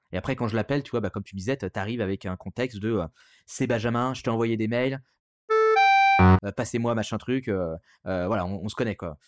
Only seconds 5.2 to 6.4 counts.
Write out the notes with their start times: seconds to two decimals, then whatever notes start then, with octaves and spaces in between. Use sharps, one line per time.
5.50 A4
5.76 G5
6.19 F#2